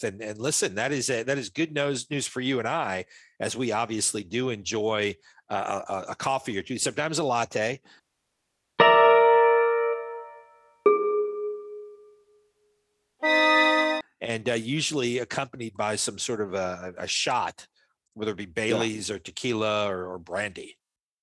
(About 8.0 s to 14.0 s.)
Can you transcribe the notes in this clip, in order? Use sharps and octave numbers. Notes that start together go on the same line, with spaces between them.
A#4 D5 E5 A#5
G#4
C4 D#4 D#6 A6 B6